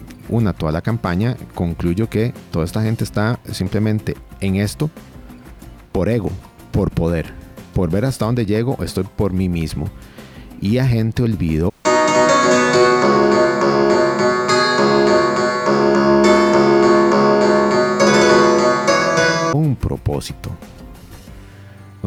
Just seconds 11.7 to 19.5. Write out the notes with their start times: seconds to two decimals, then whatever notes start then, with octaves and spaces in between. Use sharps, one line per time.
11.85 B2 D#4
12.08 D#4
12.15 B2
12.29 C#4
12.43 B2
12.51 B3
12.73 B2 F#4
13.02 C#2
13.32 B2
13.61 C#2
13.90 B2
14.19 B2
14.49 B2 G#4
14.78 C#2
15.07 B2
15.36 B2
15.66 C#2
15.95 C#2
16.24 B2 A4
16.54 C#2
16.83 B2
17.12 C#2
17.41 B2
17.71 B2
18.00 C#2 C#5
18.07 B4
18.14 A4
18.22 B4
18.29 B2
18.59 B2
18.88 E3 C#5
19.17 E3 B4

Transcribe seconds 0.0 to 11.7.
una toda la campaña, concluyo que toda esta gente está simplemente en esto por ego, por poder, por ver hasta dónde llego, estoy por mí mismo. Y la gente olvidó